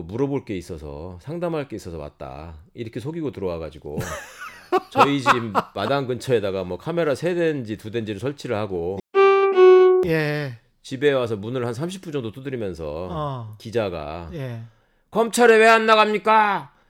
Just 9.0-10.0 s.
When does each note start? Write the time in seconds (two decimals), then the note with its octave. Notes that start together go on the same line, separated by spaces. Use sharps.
9.15 G4
9.53 F#4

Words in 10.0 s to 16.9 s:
예. 집에 와서 문을 한 30분 정도 두드리면서 어. 기자가 예. 검찰에 왜안 나갑니까?